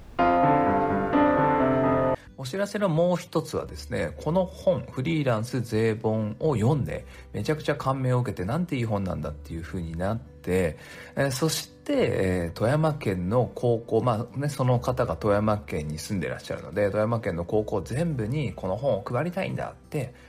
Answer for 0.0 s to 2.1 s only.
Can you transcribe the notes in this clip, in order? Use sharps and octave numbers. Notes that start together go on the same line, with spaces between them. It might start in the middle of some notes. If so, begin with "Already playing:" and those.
F2 F4
D3
G2
G2
F2 D4
D3
C3
F2